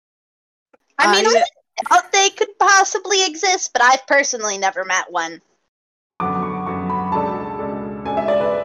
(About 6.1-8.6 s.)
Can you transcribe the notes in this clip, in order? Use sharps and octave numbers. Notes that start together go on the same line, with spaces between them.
F#2 D3 F#3 B3 F#4 D6
C#6
F#2 D3 F#3 B3 F#4 C#6
B5
C#2 B2 G#3 D4 A4 A5
C#2 B2 G#3 D4 A4
C#2 B2 G#3 D4 A4 G#5
E5
D5
B4